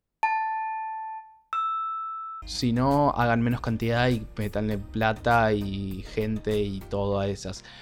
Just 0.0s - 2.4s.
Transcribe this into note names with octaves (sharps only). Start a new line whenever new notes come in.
A5
E6